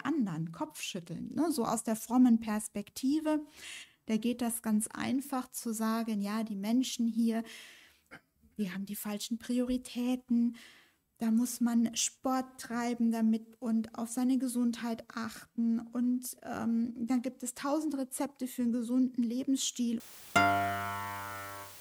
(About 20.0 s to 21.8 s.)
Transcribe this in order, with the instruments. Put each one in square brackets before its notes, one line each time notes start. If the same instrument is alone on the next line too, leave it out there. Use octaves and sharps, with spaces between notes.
[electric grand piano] G2 [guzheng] F5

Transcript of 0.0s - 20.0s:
anderen, Kopfschütteln, ne? so aus der frommen Perspektive. Da geht das ganz einfach zu sagen, ja, die Menschen hier, die haben die falschen Prioritäten. Da muss man Sport treiben damit und auf seine Gesundheit achten. Und ähm, dann gibt es tausend Rezepte für einen gesunden Lebensstil,